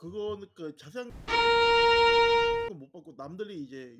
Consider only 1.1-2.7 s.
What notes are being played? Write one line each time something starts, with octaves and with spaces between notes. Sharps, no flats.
A#4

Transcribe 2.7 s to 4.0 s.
건못 봤고 남들이 이제